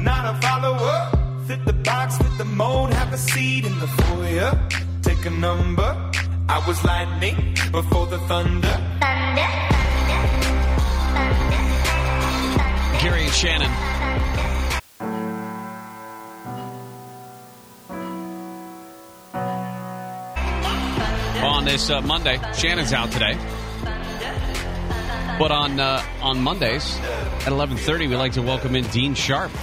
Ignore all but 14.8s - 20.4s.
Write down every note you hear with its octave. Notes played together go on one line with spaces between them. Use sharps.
A2 F#3 A3
B2 G3 B3
F#3 B3 E4
B2 F#3 B3